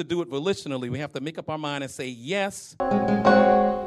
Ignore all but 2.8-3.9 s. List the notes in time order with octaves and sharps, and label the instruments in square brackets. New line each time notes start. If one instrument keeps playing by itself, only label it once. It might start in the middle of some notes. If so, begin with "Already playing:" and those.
Already playing: [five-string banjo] C4 F#4 C#5
[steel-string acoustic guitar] G#3
G#3
[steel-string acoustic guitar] G#3 [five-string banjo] C4 F#4 C#5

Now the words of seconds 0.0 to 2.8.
to do it volitionally. We have to make up our mind and say yes